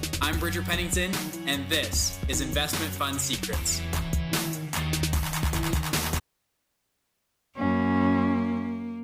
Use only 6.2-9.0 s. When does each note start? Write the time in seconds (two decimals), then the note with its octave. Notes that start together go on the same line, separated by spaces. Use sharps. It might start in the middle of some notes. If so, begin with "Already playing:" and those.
7.57 F#2 A#3 C#4